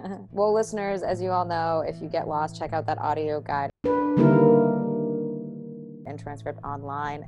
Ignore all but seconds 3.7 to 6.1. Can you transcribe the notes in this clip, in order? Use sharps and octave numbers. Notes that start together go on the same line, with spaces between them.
D4 B4
D3 D#3 G3 A#3 E4 A#4